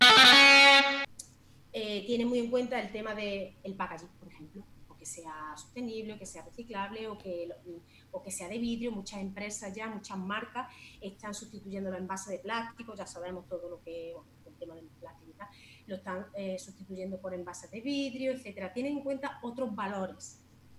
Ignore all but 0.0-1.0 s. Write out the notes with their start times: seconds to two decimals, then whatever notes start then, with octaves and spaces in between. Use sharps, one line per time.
0.02 B3
0.09 A4
0.17 C4
0.25 B3
0.32 C#4